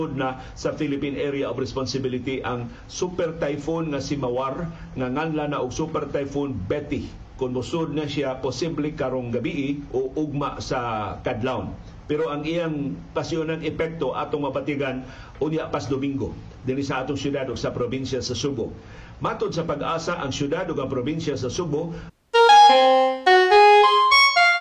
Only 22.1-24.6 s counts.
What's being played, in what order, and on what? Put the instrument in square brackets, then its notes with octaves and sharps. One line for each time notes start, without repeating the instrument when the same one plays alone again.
[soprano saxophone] A#4
G#5
C4
F#4
G#4
C6
C#6
F5